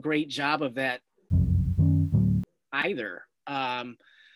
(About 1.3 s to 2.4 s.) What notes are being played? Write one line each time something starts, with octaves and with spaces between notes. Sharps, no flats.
F#1 B1 F2 C3
F#2 D#3 B3 C#4
D2 A2 F#3 B3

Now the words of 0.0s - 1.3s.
great job of that